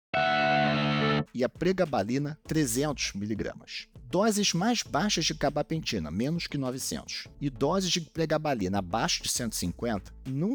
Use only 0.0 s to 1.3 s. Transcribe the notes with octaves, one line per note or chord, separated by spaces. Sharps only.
D2 E5 F#5
A4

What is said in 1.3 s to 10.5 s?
e a pregabalina 300 mg. Doses mais baixas de gabapentina, menos que 900, e doses de pregabalina abaixo de 150 não